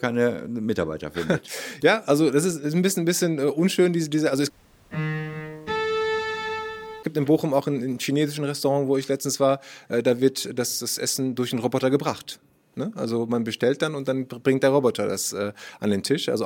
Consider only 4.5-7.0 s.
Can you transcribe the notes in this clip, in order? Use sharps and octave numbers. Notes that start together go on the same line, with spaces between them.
D#3
A4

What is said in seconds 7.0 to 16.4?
gibt in Bochum auch ein, ein chinesischen Restaurant, wo ich letztens war, äh, da wird das, das Essen durch einen Roboter gebracht. Ne? Also man bestellt dann und dann bringt der Roboter das äh, an den Tisch, also